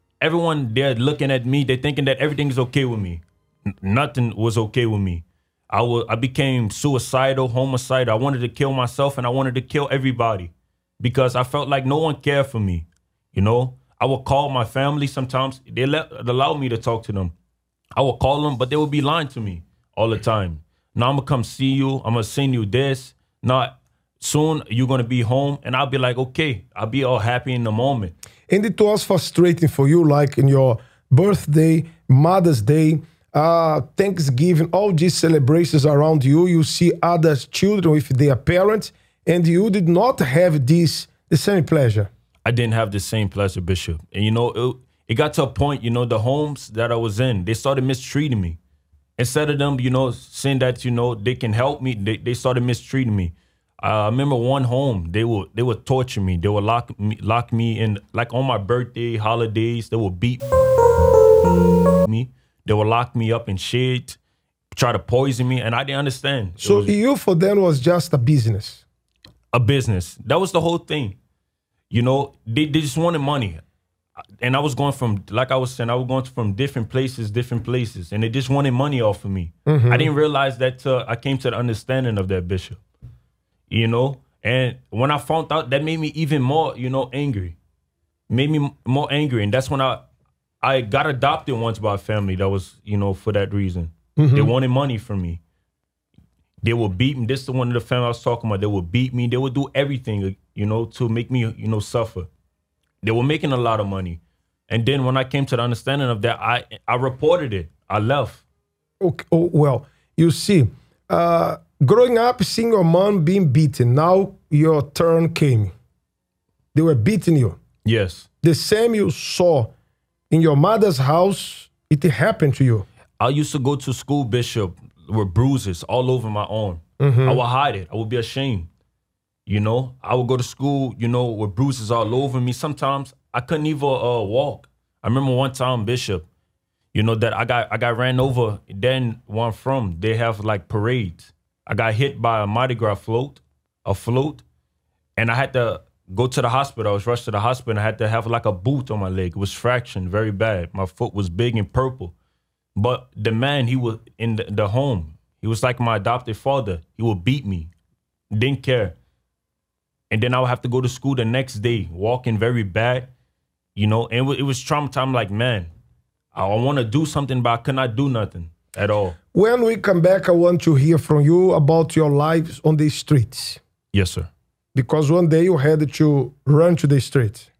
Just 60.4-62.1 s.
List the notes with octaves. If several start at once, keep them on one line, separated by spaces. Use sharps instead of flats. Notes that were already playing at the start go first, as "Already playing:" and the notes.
Already playing: B2 C#5
E2 C5
A#4
B4
E2
A4
F3 A#4
C#5